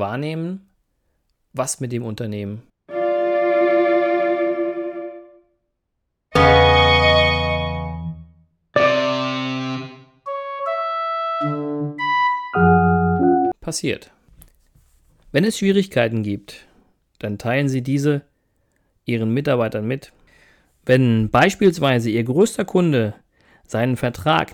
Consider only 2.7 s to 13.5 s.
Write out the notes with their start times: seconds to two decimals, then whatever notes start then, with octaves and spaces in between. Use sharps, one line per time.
2.91 F4 D5
6.35 E2 C#3 B3 D#5 C#6
8.76 C3 D5
10.26 C#5
10.66 E5
11.43 D3
11.99 B5
12.54 F#2 F3 G#4 F#5 D#6 F6
13.19 C#4 F4 F#5